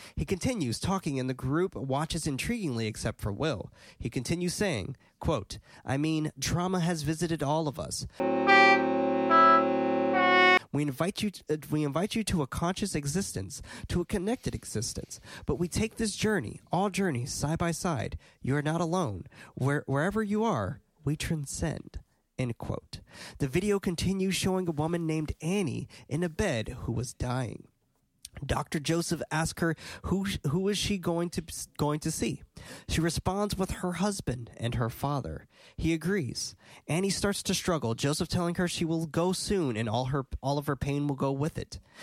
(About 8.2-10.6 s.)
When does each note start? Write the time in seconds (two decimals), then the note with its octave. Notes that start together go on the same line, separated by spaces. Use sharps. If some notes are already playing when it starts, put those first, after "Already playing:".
Already playing: A2 F#3 C4
8.47 G4
9.30 E4
10.13 F#4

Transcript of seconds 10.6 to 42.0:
We invite you, uh, we invite you to a conscious existence, to a connected existence. But we take this journey, all journeys, side by side. You are not alone. Where, wherever you are, we transcend. End quote. The video continues showing a woman named Annie in a bed who was dying. Dr. Joseph asks her who who is she going to going to see. She responds with her husband and her father. He agrees. Annie starts to struggle, Joseph telling her she will go soon and all her all of her pain will go with it.